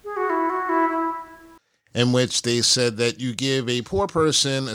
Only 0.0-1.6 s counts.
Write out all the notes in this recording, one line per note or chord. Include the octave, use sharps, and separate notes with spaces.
G#4
F#4
E4
F#4
E4
E4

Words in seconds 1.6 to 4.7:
in which they said that you give a poor person a